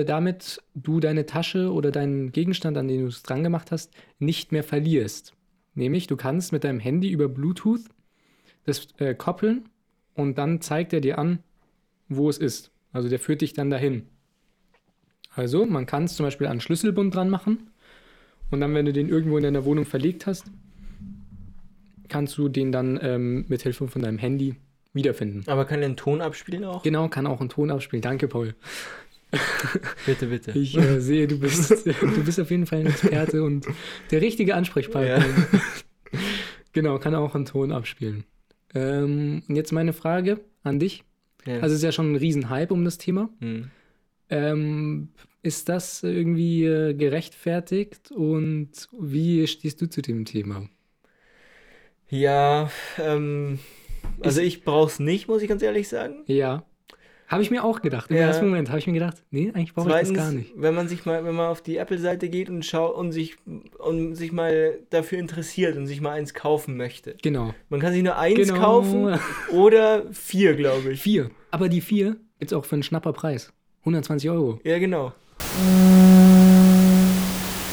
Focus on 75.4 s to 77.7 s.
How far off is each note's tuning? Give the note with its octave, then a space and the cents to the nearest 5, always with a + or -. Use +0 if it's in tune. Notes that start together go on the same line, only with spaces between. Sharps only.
F#3 +10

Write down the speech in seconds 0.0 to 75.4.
damit du deine Tasche oder deinen Gegenstand, an den du es dran gemacht hast, nicht mehr verlierst. Nämlich, du kannst mit deinem Handy über Bluetooth das äh, koppeln und dann zeigt er dir an, wo es ist. Also der führt dich dann dahin. Also man kann es zum Beispiel an Schlüsselbund dran machen und dann, wenn du den irgendwo in deiner Wohnung verlegt hast, kannst du den dann ähm, mit Hilfe von deinem Handy wiederfinden. Aber kann der einen Ton abspielen auch? Genau, kann auch einen Ton abspielen. Danke, Paul. Bitte, bitte. Ich äh, sehe, du bist, du bist auf jeden Fall ein Experte und der richtige Ansprechpartner. genau, kann auch einen Ton abspielen. Ähm, und jetzt meine Frage an dich. Ja. Also es ist ja schon ein Riesenhype um das Thema. Hm. Ähm, ist das irgendwie äh, gerechtfertigt und wie stehst du zu dem Thema? Ja, ähm, also ich brauch's nicht, muss ich ganz ehrlich sagen. Ja. Habe ich mir auch gedacht. Im Ja. ersten Moment habe ich mir gedacht, nee, eigentlich brauche ich das gar nicht. wenn man sich mal, wenn man auf die Apple-Seite geht und schaut und sich und sich mal dafür interessiert und sich mal eins kaufen möchte. Genau. Man kann sich nur eins Genau. kaufen oder vier, glaube ich. Vier. Aber die vier gibt's auch für einen Schnapperpreis. 120 Euro. Ja, genau.